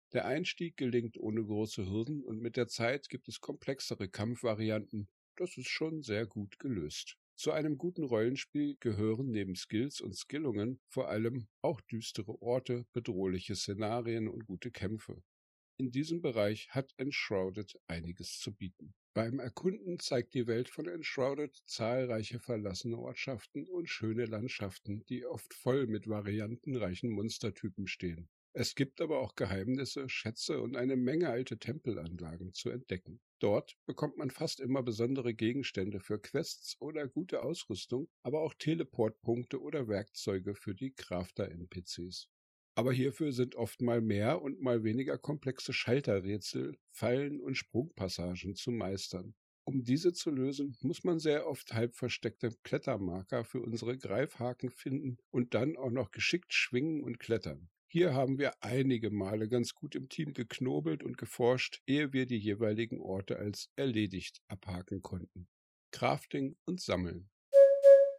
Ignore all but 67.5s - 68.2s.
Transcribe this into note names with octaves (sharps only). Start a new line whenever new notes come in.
C#5
C#5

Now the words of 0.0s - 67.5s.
Der Einstieg gelingt ohne große Hürden und mit der Zeit gibt es komplexere Kampfvarianten. Das ist schon sehr gut gelöst. Zu einem guten Rollenspiel gehören neben Skills und Skillungen vor allem auch düstere Orte, bedrohliche Szenarien und gute Kämpfe. In diesem Bereich hat Enshrouded einiges zu bieten. Beim Erkunden zeigt die Welt von Enshrouded zahlreiche verlassene Ortschaften und schöne Landschaften, die oft voll mit variantenreichen Monstertypen stehen. Es gibt aber auch Geheimnisse, Schätze und eine Menge alte Tempelanlagen zu entdecken. Dort bekommt man fast immer besondere Gegenstände für Quests oder gute Ausrüstung, aber auch Teleportpunkte oder Werkzeuge für die Crafter-NPCs. Aber hierfür sind oft mal mehr und mal weniger komplexe Schalterrätsel, Fallen und Sprungpassagen zu meistern. Um diese zu lösen, muss man sehr oft halb versteckte Klettermarker für unsere Greifhaken finden und dann auch noch geschickt schwingen und klettern. Hier haben wir einige Male ganz gut im Team geknobelt und geforscht, ehe wir die jeweiligen Orte als erledigt abhaken konnten. Crafting und Sammeln.